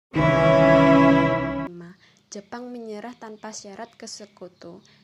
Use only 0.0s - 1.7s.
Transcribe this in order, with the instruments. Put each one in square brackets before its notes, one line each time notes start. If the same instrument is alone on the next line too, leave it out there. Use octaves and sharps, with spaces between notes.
[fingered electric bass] C2 D#3 [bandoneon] E3 [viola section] C#4 [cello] E4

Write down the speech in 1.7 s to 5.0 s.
Jepang menyerah tanpa syarat ke sekutu